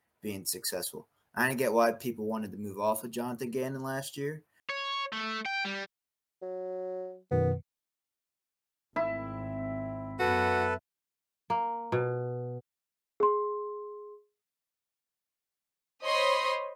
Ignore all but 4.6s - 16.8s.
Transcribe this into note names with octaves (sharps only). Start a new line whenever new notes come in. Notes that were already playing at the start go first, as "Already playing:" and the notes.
C#5
A3
G5
G3
F#3
F#2 B2 D#3 B3
G#1 C4 E4
F#2 B3 F#4 A4 B4
A#3
B2
G#4 C6
C5 C#5 D#5 B5 C6 D#6